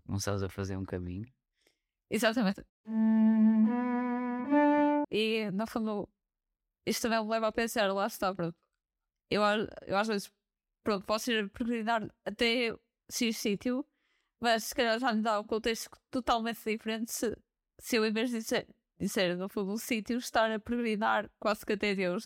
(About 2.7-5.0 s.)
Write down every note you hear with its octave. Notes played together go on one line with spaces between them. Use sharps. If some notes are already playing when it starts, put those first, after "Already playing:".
A3
B3
D4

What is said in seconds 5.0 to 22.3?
E no fundo, isto também me leva a pensar, lá está, pronto. Eu, eu às vezes, pronto, posso ir peregrinar até X sítio, mas se calhar já me dá um contexto totalmente diferente se, se eu, em vez de dizer, dizer no fundo, um sítio, estar a peregrinar quase que até Deus,